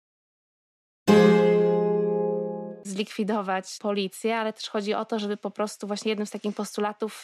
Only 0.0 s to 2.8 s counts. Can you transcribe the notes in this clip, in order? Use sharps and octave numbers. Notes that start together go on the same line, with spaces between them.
F3 G#3 G4 G#4 C5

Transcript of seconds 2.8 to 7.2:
zlikwidować policję, ale też chodzi o to, żeby po prostu właśnie jednym z takich postulatów